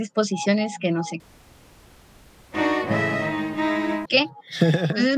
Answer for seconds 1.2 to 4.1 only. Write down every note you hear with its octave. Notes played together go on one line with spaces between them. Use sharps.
D4 D#4 F#4 A#4
A2 C#3 E3 G#3 D#5 E5
D#3 G#3 D#4
G#3 D#4 E4